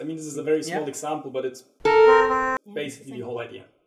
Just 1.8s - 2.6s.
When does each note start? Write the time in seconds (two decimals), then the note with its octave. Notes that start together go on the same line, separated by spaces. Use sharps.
1.85 A4 A#4
2.07 C4
2.29 C4